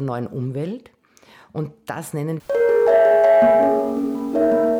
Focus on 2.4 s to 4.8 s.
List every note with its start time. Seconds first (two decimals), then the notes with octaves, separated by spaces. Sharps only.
2.50 C#5
2.55 A#4
2.69 G#4
2.87 C#5 E5 G#5
3.05 G#4
3.24 C#5 E5 G#5
3.42 A#3
3.60 C#4 G#4
3.79 A#3
3.97 C#4 G#4
4.15 A#3
4.33 D#4 A#4 C#5 E5
4.52 A#3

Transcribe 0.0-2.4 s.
neuen Umwelt. Und das nennen